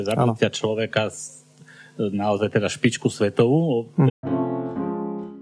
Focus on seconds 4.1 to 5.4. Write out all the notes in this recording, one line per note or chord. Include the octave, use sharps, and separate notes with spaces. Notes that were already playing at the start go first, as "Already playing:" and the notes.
C3 F3 A3 C#4
F3 G#3 C#4